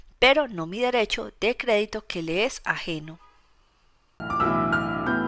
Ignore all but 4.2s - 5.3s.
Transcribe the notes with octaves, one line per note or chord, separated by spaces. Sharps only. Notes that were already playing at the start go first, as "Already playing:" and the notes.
Already playing: B1 A2 E3 F6
D6
B1 A2 E3 E6
F6
A2 E3 B3 G6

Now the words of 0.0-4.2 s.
pero no mi derecho de crédito que le es ajeno.